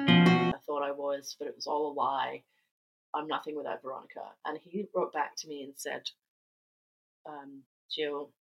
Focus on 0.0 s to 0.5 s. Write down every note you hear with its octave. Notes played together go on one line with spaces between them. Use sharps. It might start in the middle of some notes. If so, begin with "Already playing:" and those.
Already playing: C#4
B2 F3
F#4